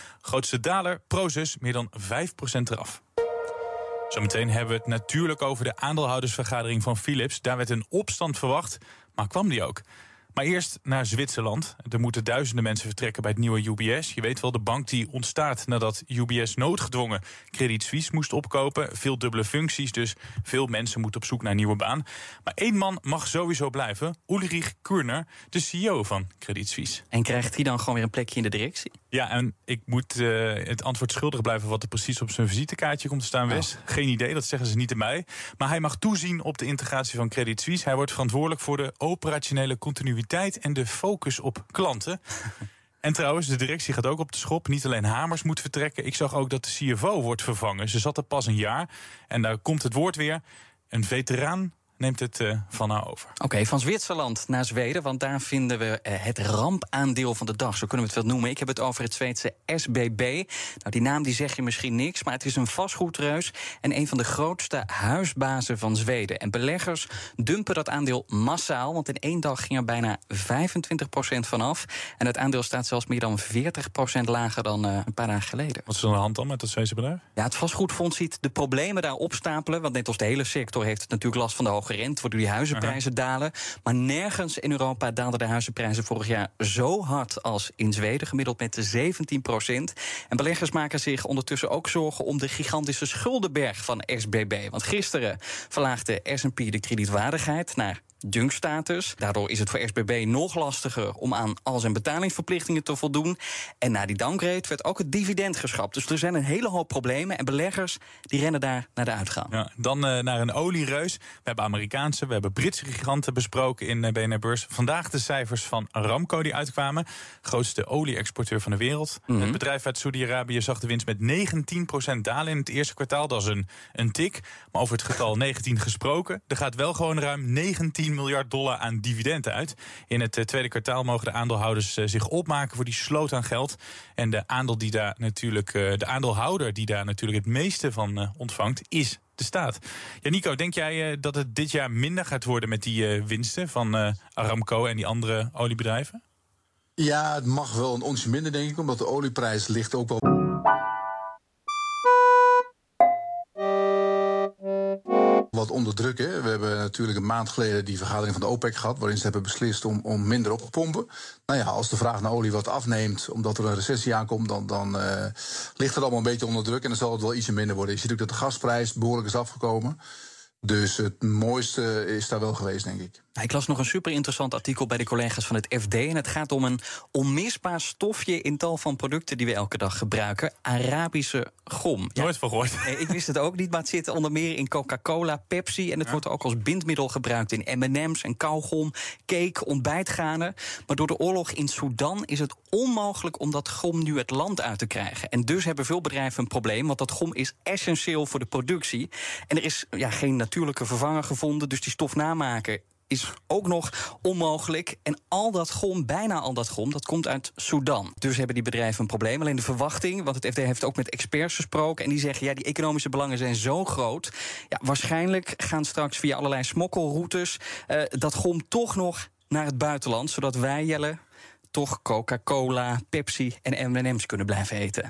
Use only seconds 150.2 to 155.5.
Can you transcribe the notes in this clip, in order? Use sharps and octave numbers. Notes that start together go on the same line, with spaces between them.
G#1 D2 F#3 D#6
E5 G5 A5 B5 D6 F#6
D6
B4
F5
G3 G4 D#5
G3
G#3 A#3 C4 F#4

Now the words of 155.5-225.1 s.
wat onder druk. Hè. We hebben natuurlijk een maand geleden die vergadering van de OPEC gehad, waarin ze hebben beslist om, om minder op te pompen. Nou ja, als de vraag naar olie wat afneemt, omdat er een recessie aankomt, dan, dan uh, ligt het allemaal een beetje onder druk en dan zal het wel ietsje minder worden. Je ziet ook dat de gasprijs behoorlijk is afgekomen. Dus het mooiste is daar wel geweest, denk ik. Ik las nog een super interessant artikel bij de collega's van het FD. En het gaat om een onmisbaar stofje in tal van producten die we elke dag gebruiken: Arabische gom. Nooit van gehoord. Ik wist het ook niet, maar het zit onder meer in Coca-Cola, Pepsi. En het ja. wordt ook als bindmiddel gebruikt in MM's en kauwgom, cake, ontbijtgranen. Maar door de oorlog in Sudan is het onmogelijk om dat gom nu het land uit te krijgen. En dus hebben veel bedrijven een probleem, want dat gom is essentieel voor de productie. En er is ja, geen natuurlijke vervanger gevonden, dus die stof namaken is ook nog onmogelijk. En al dat gom, bijna al dat gom, dat komt uit Sudan. Dus hebben die bedrijven een probleem. Alleen de verwachting, want het FD heeft ook met experts gesproken... en die zeggen, ja, die economische belangen zijn zo groot... Ja, waarschijnlijk gaan straks via allerlei smokkelroutes... Uh, dat gom toch nog naar het buitenland, zodat wij, Jelle... toch Coca-Cola, Pepsi en M&M's kunnen blijven eten.